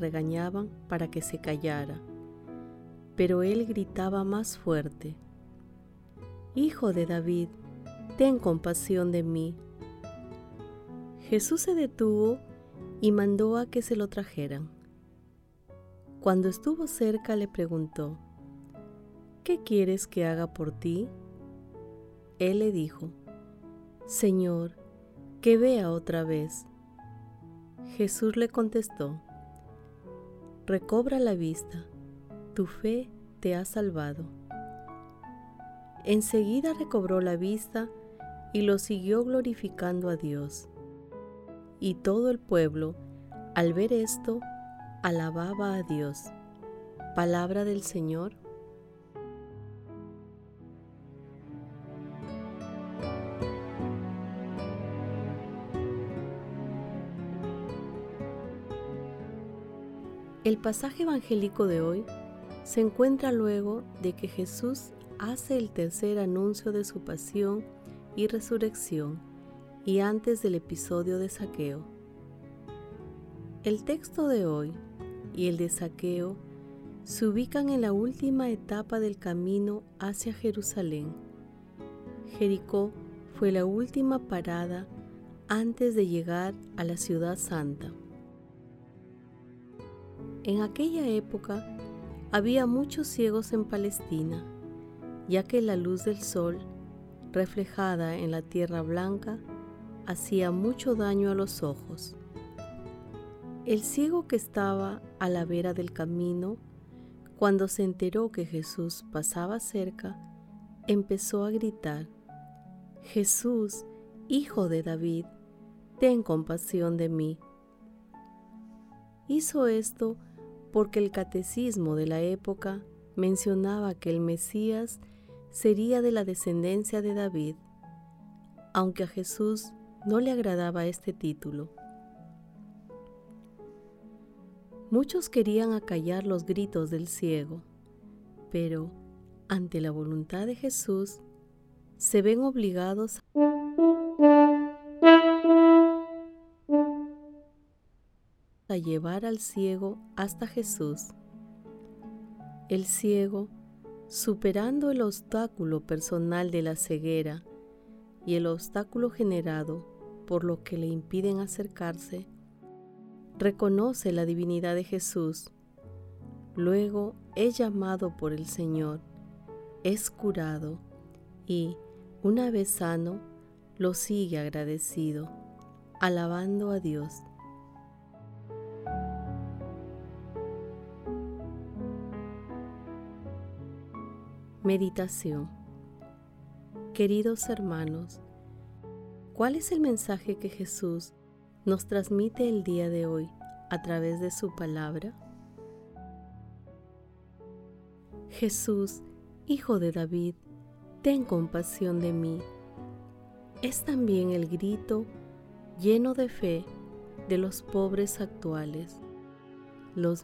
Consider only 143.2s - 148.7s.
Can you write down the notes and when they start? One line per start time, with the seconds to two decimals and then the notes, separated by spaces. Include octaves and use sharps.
143.36 D4
143.78 E4
144.20 D4
145.03 E4
145.45 E4
146.70 D4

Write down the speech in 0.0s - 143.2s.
regañaban para que se callara, pero él gritaba más fuerte, Hijo de David, ten compasión de mí. Jesús se detuvo y mandó a que se lo trajeran. Cuando estuvo cerca le preguntó, ¿qué quieres que haga por ti? Él le dijo, Señor, que vea otra vez. Jesús le contestó, Recobra la vista, tu fe te ha salvado. Enseguida recobró la vista y lo siguió glorificando a Dios. Y todo el pueblo, al ver esto, alababa a Dios. Palabra del Señor El pasaje evangélico de hoy se encuentra luego de que Jesús hace el tercer anuncio de su pasión y resurrección y antes del episodio de saqueo. El texto de hoy y el de saqueo se ubican en la última etapa del camino hacia Jerusalén. Jericó fue la última parada antes de llegar a la ciudad santa. En aquella época había muchos ciegos en Palestina, ya que la luz del sol, reflejada en la tierra blanca, hacía mucho daño a los ojos. El ciego que estaba a la vera del camino, cuando se enteró que Jesús pasaba cerca, empezó a gritar, Jesús, hijo de David, ten compasión de mí. Hizo esto porque el catecismo de la época mencionaba que el Mesías sería de la descendencia de David, aunque a Jesús no le agradaba este título. Muchos querían acallar los gritos del ciego, pero ante la voluntad de Jesús, se ven obligados